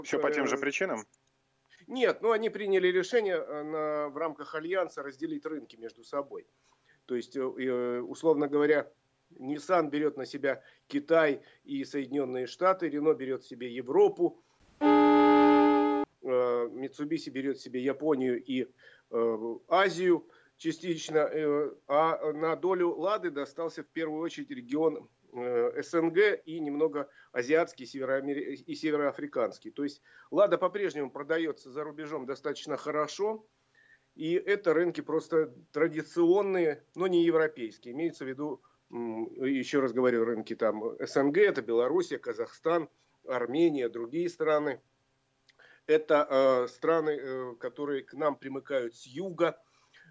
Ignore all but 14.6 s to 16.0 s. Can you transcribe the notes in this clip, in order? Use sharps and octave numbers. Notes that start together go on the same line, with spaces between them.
D4 G#4